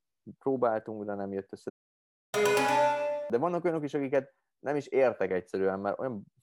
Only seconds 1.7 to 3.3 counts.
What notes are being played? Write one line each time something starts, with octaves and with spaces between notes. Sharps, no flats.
G#3
B4
C#4
D4